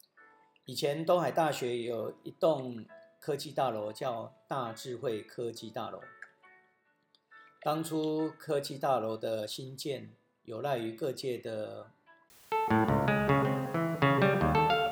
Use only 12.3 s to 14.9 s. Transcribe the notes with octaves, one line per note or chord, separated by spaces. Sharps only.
A4
A2
C#2
G#3
C#3
C4
E3
C#3
G3
D#2
A4
F5